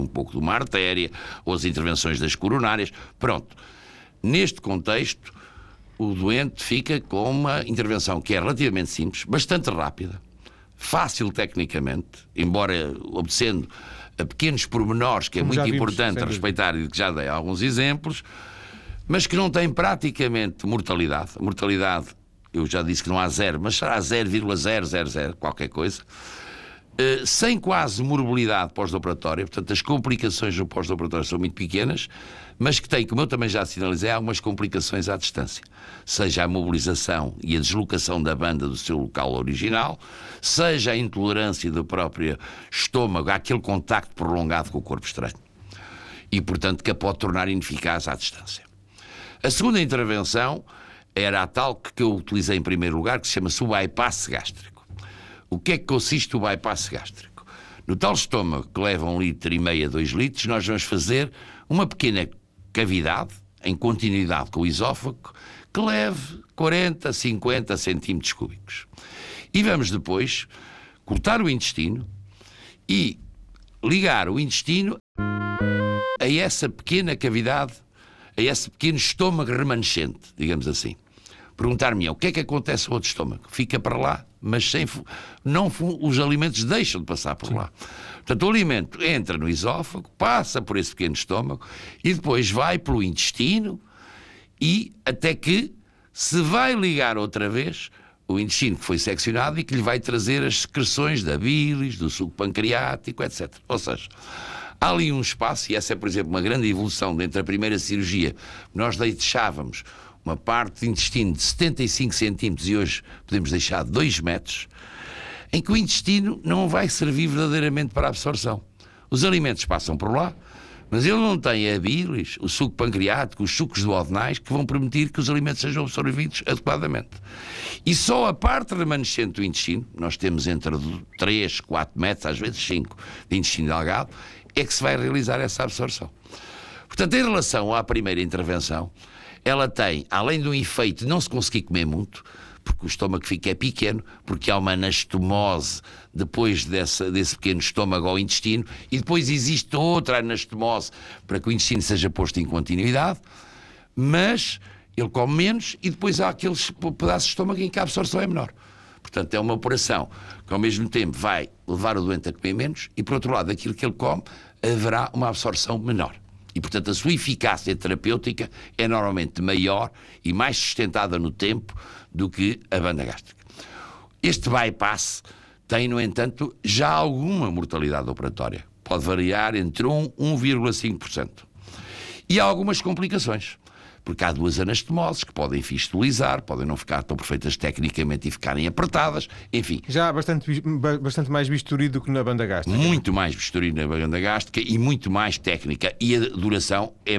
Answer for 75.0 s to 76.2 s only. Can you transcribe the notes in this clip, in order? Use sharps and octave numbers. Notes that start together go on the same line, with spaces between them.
G#2 F4
F4
G#2 B4
C5